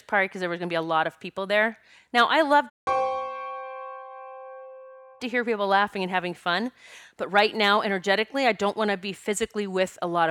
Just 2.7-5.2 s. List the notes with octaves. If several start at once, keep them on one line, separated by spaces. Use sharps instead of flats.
C5 G5 C#6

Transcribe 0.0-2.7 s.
probably because there was going to be a lot of people there. Now, I love